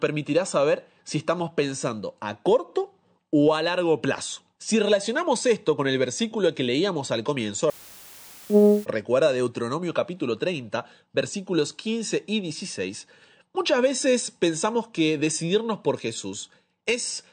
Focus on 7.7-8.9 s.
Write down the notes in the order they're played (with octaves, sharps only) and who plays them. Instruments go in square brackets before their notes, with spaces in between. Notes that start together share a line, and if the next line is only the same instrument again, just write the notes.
[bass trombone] G#3